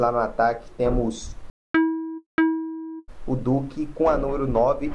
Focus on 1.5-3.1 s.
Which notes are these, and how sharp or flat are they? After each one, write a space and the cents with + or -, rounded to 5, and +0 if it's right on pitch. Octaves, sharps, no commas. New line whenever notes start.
E4 -35
E4 -40